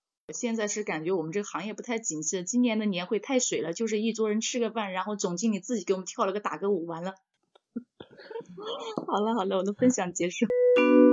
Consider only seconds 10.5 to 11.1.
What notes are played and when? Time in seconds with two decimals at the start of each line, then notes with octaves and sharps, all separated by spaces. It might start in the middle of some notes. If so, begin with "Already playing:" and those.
Already playing: B4
10.76 B3 D4 F#4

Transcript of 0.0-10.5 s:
现在是感觉我们这个行业不太景气了，今年的年会太水了，就是一桌人吃个饭，然后总经理自己给我们跳了个打歌舞，完了。好了好了，我的分享结束。